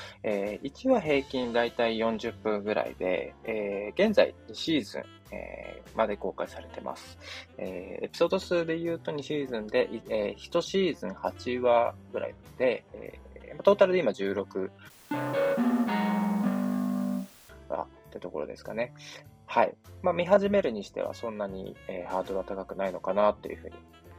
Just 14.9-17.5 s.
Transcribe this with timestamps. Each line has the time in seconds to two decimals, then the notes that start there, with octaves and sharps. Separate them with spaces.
15.11 C3 D4
15.33 D3 A#4 B4 C#5
15.57 A#3 B3 G4
15.86 F#2 G#3 F#5 A#5
16.43 G3 B3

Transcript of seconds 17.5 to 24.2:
話ってところですかね。はい。まあ、見始めるにしてはそんなに、えー、ハードルは高くないのかなっていうふうに